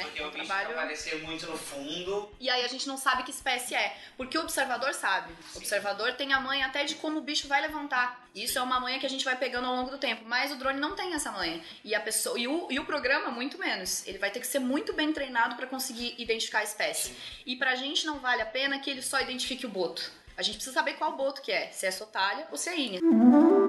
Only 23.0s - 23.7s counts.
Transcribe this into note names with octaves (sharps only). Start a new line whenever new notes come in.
E4
A3
B3
D4
E4
G4